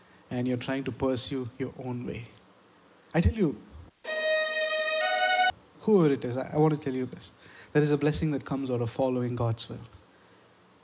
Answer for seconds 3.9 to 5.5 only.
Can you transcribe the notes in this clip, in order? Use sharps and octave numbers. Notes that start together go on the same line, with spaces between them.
D#5
F#5